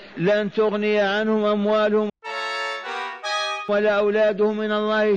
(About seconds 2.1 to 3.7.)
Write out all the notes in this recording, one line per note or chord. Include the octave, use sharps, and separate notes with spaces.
A3 F4 A4 C#5 A5 A#5
A#3 B3 F#4 G4 A#4 B4
G4 D#5 G#5